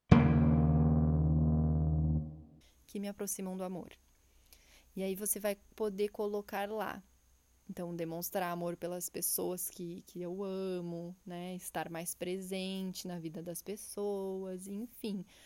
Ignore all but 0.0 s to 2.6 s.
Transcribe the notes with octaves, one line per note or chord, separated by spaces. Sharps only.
D#2 C#3 A#3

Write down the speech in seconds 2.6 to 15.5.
que me aproximam do amor? E aí você vai poder colocar lá então, demonstrar amor pelas pessoas que, que eu amo, né? Estar mais presente na vida das pessoas, enfim.